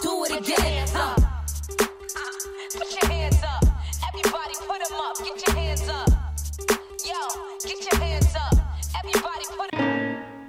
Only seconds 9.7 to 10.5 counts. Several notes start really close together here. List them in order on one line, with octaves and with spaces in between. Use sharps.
D#4 A2 C#4 A#3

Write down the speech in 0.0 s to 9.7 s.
do it again. Huh. Put your hands up. Everybody put them up. Get your hands up. Yo, get your hands up. Everybody put